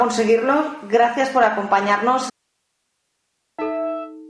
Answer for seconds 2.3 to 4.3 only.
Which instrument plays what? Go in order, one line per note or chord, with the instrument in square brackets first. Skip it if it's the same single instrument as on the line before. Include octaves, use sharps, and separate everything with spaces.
[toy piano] D#4 A4 [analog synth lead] E5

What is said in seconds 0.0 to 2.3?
conseguirlo. Gracias por acompañarnos